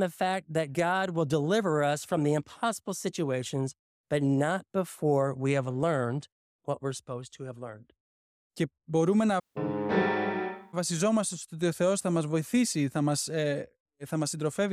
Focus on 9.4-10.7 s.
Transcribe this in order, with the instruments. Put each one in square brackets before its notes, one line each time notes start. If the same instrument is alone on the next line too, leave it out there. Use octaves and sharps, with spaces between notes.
[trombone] G#2 [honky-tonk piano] D3
[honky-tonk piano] F#3 G3 A3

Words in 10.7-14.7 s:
βασιζόμαστε στο ότι ο Θεός θα μας βοηθήσει, θα μας ε, θα μας συντροφεύει